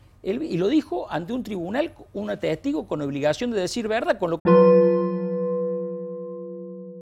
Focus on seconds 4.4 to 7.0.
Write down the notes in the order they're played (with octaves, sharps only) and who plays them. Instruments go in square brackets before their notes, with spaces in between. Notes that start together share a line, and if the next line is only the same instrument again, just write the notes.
[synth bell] F3 F#3 F4 B4 C6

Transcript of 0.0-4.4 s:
y lo dijo ante un tribunal, un testigo con obligación de decir verdad, con lo